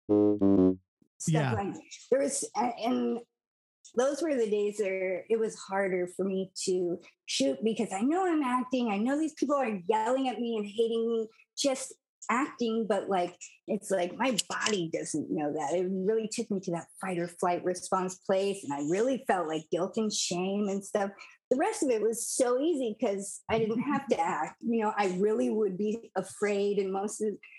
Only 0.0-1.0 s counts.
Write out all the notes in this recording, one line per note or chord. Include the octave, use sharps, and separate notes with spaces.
G#2
G2
F#2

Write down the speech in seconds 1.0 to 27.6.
stuff Yeah. like there was and those were the days where it was harder for me to shoot because I know I'm acting. I know these people are yelling at me and hating me just acting, but like it's like my body doesn't know that. It really took me to that fight or flight response place. And I really felt like guilt and shame and stuff. The rest of it was so easy because I didn't have to act. You know, I really would be afraid, and most of